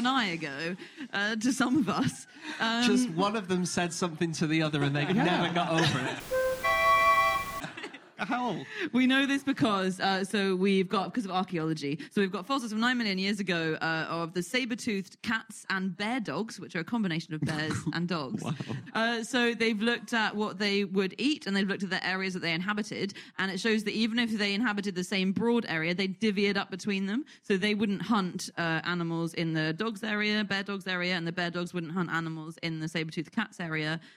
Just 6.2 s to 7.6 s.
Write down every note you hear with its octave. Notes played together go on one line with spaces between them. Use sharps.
C5
E5 G5 C#6